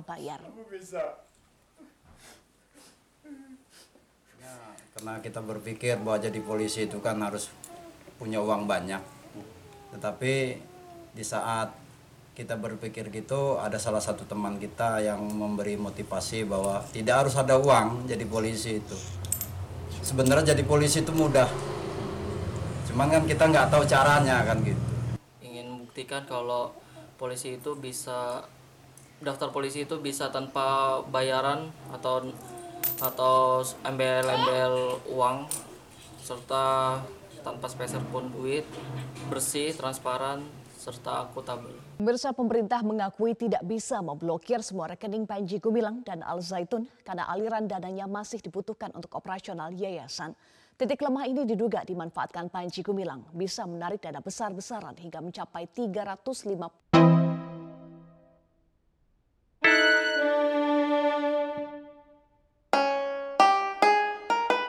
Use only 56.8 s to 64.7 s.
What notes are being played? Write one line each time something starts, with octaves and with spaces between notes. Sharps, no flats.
E3 C4 E4 D#5
D#4 E4 A4 F#6
D4 D5
C#4
G4
G#4
A#4
B4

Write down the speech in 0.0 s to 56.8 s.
bayar. Ya, karena kita berpikir bahwa jadi polisi itu kan harus punya uang banyak. Tetapi di saat kita berpikir gitu, ada salah satu teman kita yang memberi motivasi bahwa tidak harus ada uang jadi polisi itu. Sebenarnya jadi polisi itu mudah. Cuman kan kita nggak tahu caranya kan gitu. Ingin buktikan kalau polisi itu bisa daftar polisi itu bisa tanpa bayaran atau atau embel-embel uang serta tanpa speser pun duit bersih transparan serta akuntabel. Pemirsa pemerintah mengakui tidak bisa memblokir semua rekening Panji Gumilang dan Al Zaitun karena aliran dananya masih dibutuhkan untuk operasional yayasan. Titik lemah ini diduga dimanfaatkan Panji Gumilang bisa menarik dana besar-besaran hingga mencapai 350